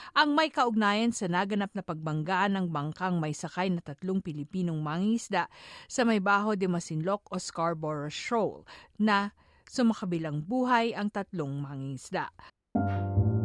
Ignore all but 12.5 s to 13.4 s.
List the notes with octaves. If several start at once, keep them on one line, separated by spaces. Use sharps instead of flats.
G2 F5
F3
A1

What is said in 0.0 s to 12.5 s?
ang may kaugnayan sa naganap na pagbangga ng bangkang may sakay na tatlong Pilipinong mangingisda sa may Baho de Masinloc o Scarborough Shoal na sumakabilang buhay ang tatlong mangingisda.